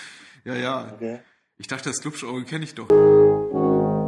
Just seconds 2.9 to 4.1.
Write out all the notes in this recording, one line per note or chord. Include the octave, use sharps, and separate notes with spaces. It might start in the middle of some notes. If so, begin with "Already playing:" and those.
Already playing: G#1 G#2 D#3 D#4 G#4
G#1 G#2 D#3 C#4 F#4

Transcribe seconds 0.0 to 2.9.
ja, ja. Okay. Ich dachte, das Glubschauge kenne ich doch.